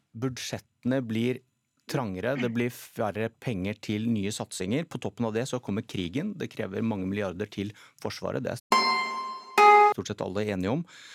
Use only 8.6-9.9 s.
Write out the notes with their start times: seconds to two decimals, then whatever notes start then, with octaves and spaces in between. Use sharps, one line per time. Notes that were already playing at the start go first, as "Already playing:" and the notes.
8.72 C6
9.58 G#4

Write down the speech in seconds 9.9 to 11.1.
stort sett alle enige om.